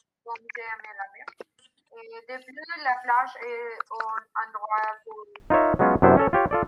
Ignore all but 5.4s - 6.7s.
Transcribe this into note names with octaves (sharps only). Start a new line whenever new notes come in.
D#4 F4 A#4 C#5 E5
F#3 G#3 B3 C#4 F4
F#2 C3 B3 D4 E4 C5
C#4 A4 C#5
F4 G4 C#5
F4 A4 D5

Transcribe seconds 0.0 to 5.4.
comme j'aime la mer. Eh, depuis la plage est un endroit pour